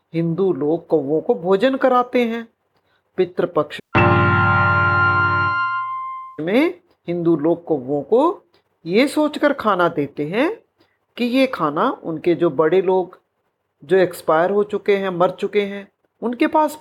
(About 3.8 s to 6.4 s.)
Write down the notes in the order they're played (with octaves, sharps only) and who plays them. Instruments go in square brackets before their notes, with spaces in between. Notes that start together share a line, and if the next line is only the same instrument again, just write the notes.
[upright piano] A#1 A#2 E7 [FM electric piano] G2 C#3 F3 [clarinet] C6 [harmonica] F6